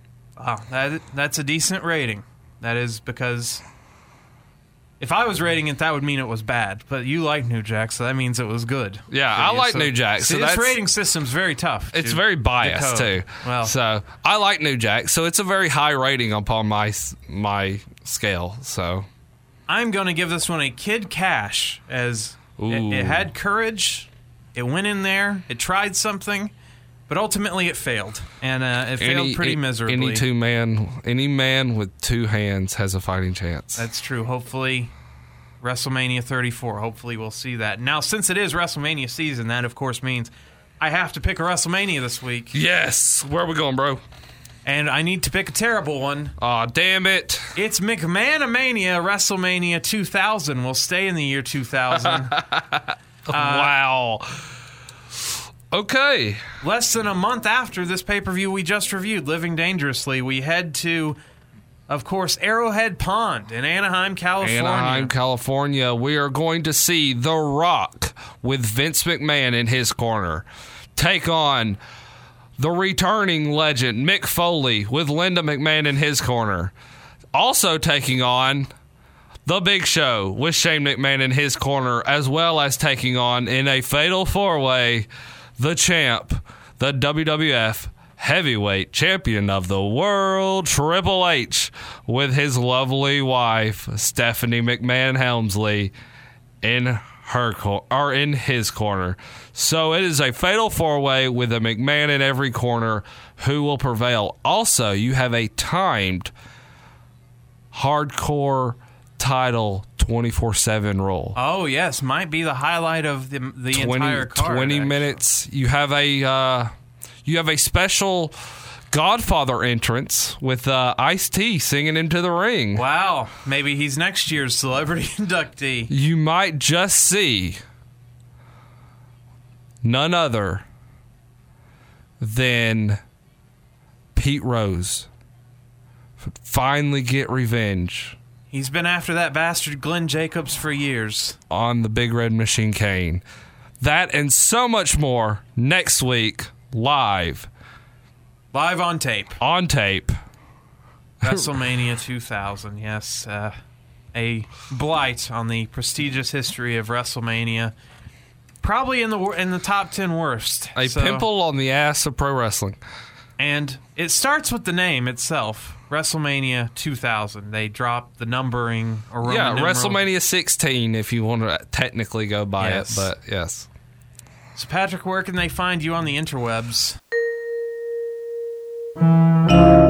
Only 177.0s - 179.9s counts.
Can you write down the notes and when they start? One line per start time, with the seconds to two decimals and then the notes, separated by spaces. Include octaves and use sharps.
177.12 A#4
178.98 E3
179.49 C#2 F3 E4 D#5 F5